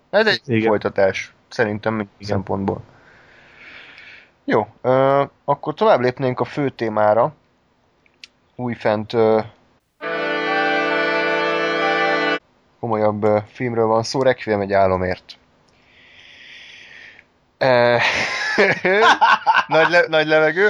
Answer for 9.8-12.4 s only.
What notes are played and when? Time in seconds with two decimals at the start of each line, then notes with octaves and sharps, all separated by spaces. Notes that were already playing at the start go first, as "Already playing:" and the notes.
10.02 G2 E3 A3 D4
10.46 D5 G5
10.90 E5 A5
11.35 E5 A5
11.79 D5 G5